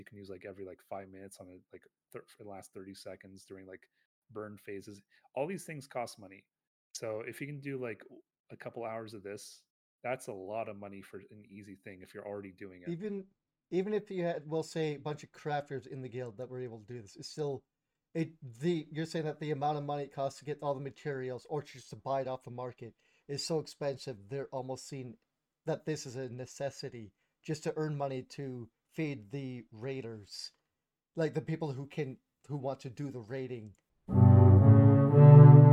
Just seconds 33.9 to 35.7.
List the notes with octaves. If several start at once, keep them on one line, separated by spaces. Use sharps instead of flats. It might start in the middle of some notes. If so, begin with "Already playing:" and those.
G2 B2
A2 C#3
B2 D3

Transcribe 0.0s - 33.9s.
can use like every like five minutes on it, like th- for the last 30 seconds during like burn phases. All these things cost money. So if you can do like a couple hours of this, that's a lot of money for an easy thing if you're already doing it. even even if you had we'll say a bunch of crafters in the guild that were able to do this it's still it the you're saying that the amount of money it costs to get all the materials or just to buy it off the market is so expensive they're almost seeing that this is a necessity just to earn money to feed the raiders like the people who can who want to do the raiding